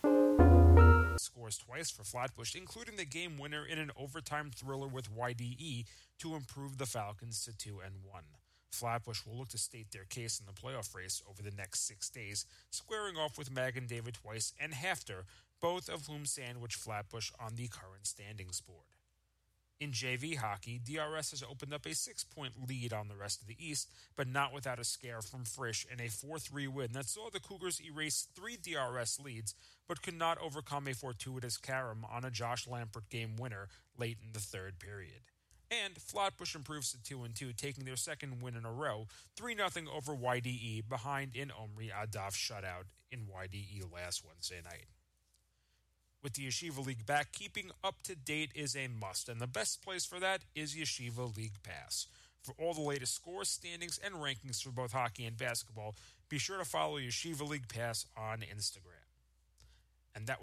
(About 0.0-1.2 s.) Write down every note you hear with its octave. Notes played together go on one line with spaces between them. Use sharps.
D4 G#4 C5
E2 B3 C#4 F4
A#4 E6 F6